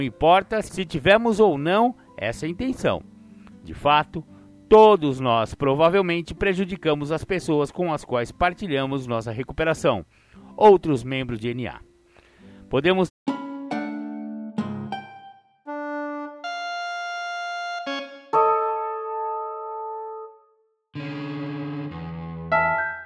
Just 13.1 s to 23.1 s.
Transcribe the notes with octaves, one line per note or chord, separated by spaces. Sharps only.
C#4 B5
A3 D4 F#5
C#2 G#2 G#3
G5
D4
F5
C#4
A4 C#5 D#5 D6
D3 C#4
E2
E5 G#5 A5 F6
G6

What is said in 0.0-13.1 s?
importa se tivemos ou não essa intenção. De fato, todos nós provavelmente prejudicamos as pessoas com as quais partilhamos nossa recuperação, outros membros de NA. Podemos